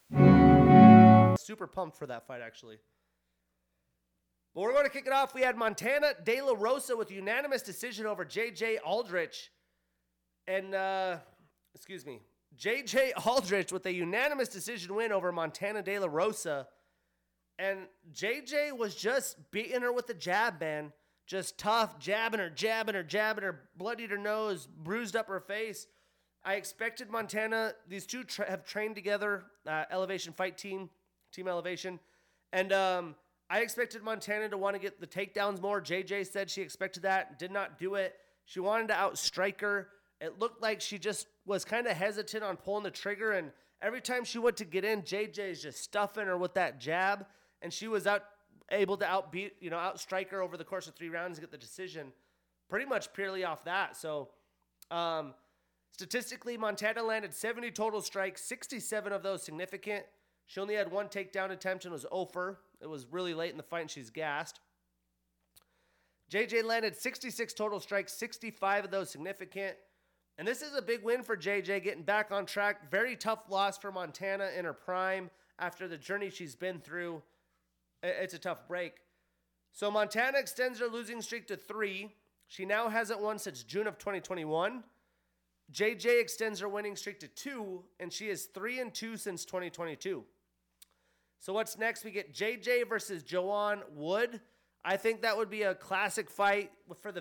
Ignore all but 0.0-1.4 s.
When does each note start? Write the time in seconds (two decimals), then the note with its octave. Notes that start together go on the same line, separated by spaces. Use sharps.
0.13 D#2 C#3 F#3 B3 F#4
0.66 A2 F#3 A3 C#4 F#4